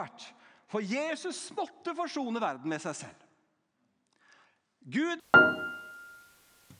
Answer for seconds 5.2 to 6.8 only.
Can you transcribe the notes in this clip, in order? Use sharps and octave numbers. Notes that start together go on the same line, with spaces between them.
F6